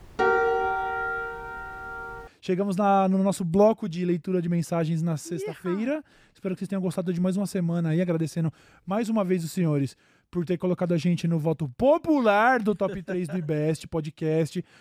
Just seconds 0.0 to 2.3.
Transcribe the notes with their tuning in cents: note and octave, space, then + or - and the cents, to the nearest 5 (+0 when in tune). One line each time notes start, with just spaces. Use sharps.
G4 -40 A#4 -10 F#5 -15